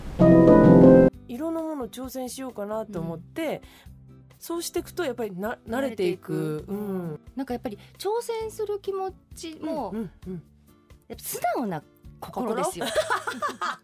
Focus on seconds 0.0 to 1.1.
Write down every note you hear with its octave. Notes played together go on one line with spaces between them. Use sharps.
C3 F3 F#3 E4 D#5
B3
A3 C#4 D4 B4 D#5
C3 D#3 F3 G3 B3 C4
C4 C5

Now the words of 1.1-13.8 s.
色のもの挑戦しようかなと思って、そうしていくとやっぱりな慣れていく、うん、なんかやっぱり挑戦する気持ちも、うんうんうん、やっぱ素直な心ですよ。